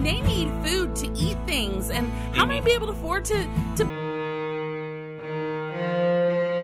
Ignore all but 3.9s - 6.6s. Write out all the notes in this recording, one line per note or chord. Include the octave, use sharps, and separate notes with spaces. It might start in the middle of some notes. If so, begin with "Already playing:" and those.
Already playing: D#3
D#3
F3
F3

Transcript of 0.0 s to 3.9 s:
they need food to eat things. And how am I gonna be able to afford to, to